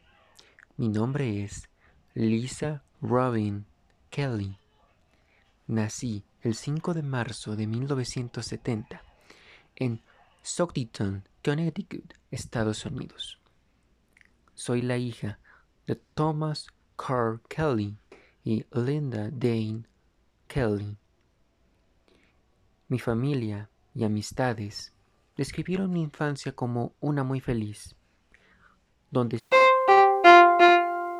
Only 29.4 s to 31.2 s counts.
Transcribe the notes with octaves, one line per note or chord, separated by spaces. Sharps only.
C5
G4
F4
F4